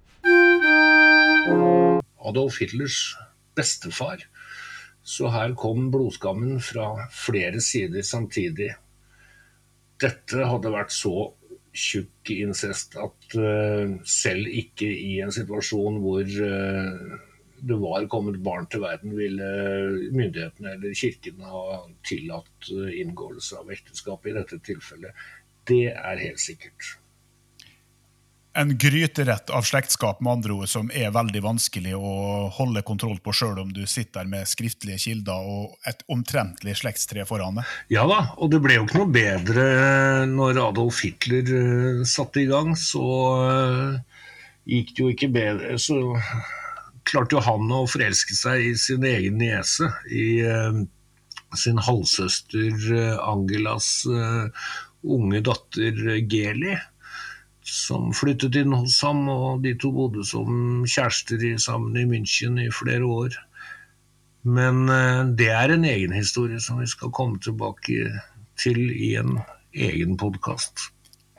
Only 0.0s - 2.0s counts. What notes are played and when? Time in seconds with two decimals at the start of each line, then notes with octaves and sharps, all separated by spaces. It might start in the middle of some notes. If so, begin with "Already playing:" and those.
0.25 F4 G5
0.61 D#4 G5
1.47 C#3 F3